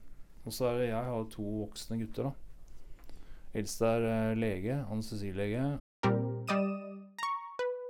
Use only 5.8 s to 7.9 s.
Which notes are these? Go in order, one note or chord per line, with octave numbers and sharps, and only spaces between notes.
A#2 G3 C4 G4 A#4
G3 D5 D#5 D#6 D#7 E7
A#5 C#6
B4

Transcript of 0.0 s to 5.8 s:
Og så er det jeg har to voksne gutter, da. Eldst er eh, lege, anestesilege,